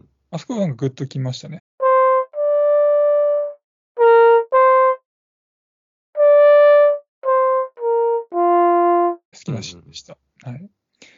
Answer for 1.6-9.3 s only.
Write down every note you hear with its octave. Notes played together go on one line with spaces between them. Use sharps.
C5
D5
A#4
C5
D5
C5
A#4
F4